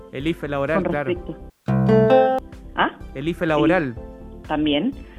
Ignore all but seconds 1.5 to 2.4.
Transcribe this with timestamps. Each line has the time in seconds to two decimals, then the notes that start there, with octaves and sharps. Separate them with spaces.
1.68 C2
1.89 A3
2.10 C4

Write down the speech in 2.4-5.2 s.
¿Ah? El IFE laboral. también.